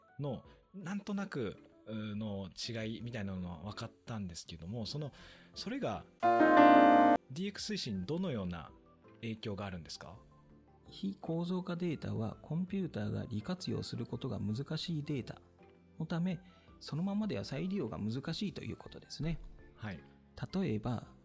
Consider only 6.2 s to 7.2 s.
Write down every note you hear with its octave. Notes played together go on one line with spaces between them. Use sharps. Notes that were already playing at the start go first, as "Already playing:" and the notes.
A#2 F4
G#3 C4 D#4 F4
A#2 D4
G#3 C4 F4
A#2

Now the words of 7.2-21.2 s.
DX 推進にどのような 影響があるんですか？非構造化データはコンピューターが利活用することが難しいデータのため、そのままでは再利用が難しいということですね。はい。例えば、